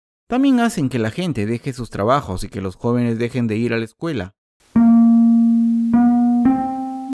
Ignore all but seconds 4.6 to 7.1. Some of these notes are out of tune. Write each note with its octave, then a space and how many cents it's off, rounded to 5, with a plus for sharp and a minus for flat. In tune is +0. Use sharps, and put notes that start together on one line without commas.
A#3 -15
B3 -45
C4 +10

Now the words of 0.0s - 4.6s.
También hacen que la gente deje sus trabajos y que los jóvenes dejen de ir a la escuela.